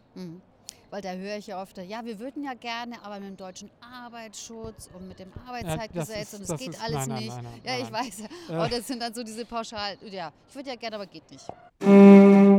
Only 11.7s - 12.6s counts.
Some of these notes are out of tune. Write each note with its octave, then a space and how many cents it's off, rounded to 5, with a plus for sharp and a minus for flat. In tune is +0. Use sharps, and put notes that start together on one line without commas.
G3 +25